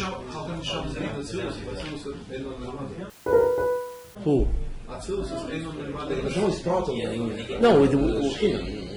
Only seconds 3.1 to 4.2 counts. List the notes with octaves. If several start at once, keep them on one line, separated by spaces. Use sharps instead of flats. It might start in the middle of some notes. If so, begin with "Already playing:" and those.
B4
A#4
B4
B4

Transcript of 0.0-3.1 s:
How can the Shama say Atzilus? If Atzilus is Ein and Mother.